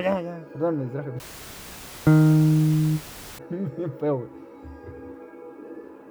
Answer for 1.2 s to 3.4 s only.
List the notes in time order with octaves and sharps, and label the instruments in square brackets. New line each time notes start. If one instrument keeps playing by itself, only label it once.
[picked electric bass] D#3